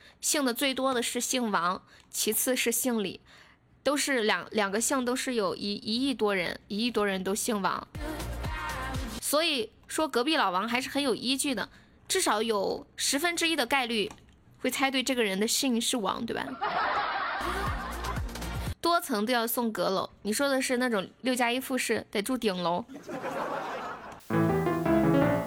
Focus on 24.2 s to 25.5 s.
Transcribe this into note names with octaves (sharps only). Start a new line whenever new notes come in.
A2 E3
E2 G4
E3 F4
C#2 E4
C#3 E3
C#4
A#1 D4